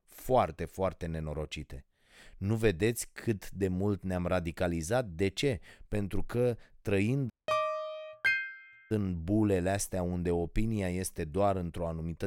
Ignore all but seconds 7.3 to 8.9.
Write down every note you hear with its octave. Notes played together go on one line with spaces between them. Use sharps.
D#5 D6
G6 C7 D#7